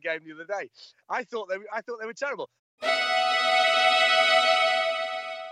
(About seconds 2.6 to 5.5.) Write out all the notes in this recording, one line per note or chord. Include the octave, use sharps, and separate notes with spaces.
E5 F#5 D#6